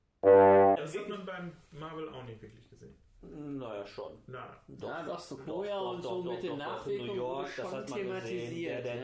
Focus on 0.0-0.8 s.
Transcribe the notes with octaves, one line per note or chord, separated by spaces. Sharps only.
G2